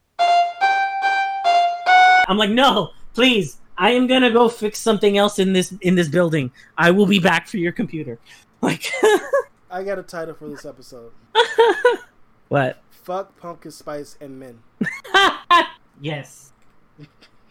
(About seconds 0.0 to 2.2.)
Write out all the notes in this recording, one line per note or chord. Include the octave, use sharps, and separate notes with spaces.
F5
G5
G5
F5
F#5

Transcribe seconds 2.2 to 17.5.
I'm like, no, please. I am gonna go fix something else in this in this building. I will be back for your computer. Like, I got a title for this episode. what? Fuck pumpkin spice and men. yes.